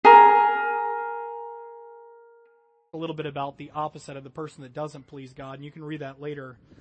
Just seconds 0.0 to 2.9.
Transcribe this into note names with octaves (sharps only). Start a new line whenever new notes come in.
G#4 A#4